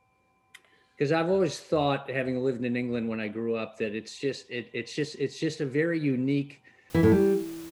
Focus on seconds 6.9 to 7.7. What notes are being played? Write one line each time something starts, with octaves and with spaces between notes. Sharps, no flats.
E3
A2
G3